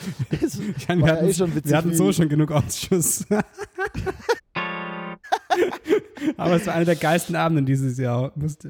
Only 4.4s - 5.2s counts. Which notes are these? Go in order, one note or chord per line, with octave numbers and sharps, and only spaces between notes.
F3 G3 G#3 F4 A4 C#5